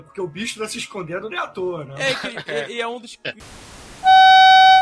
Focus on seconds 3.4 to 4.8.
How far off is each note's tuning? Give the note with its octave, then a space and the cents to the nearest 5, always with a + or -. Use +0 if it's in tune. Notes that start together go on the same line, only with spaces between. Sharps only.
F#5 +40